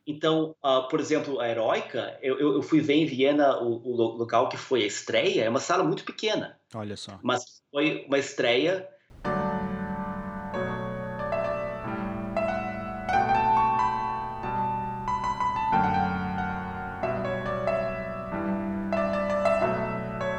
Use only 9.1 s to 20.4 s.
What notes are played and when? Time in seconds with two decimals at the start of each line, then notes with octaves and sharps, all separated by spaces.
9.25 G2 D3 F#3 A3 D5
10.54 B2 F#3 A3 C#5
11.19 D5
11.32 E5
11.44 D5
11.84 A2 G3
12.37 E5
12.48 F#5
13.09 F#5
13.13 B2 A3 G5
13.29 G5
13.35 A5
13.57 C#6
13.79 B5
14.43 B2 G3 A5
15.08 B5
15.24 B5
15.40 B5
15.56 A5
15.72 F#2 D3 A3 G5
15.84 F#5
15.94 G5
16.38 F#5
17.02 B2 G3 E5
17.25 C#5
17.46 D5
17.67 E5
18.32 G2 E3 G3
18.92 E5
18.97 D5
19.13 D5
19.30 D5
19.45 E5
19.61 B2 F#3 A3 E5
20.21 C#5